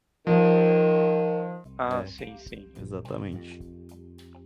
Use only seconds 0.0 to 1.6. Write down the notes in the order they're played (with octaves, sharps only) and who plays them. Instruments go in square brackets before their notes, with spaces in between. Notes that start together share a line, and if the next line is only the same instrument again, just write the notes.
[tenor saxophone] D#3 [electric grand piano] F3